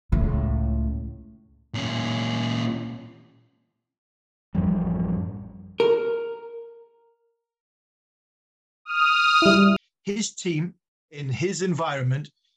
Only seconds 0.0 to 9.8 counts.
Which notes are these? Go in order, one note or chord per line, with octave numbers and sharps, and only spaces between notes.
C#2 A2
A#2 C#4
A1 F#2 F3 G3
A#4
D#6 F6
G3 E4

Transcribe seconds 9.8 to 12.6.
his team in his environment,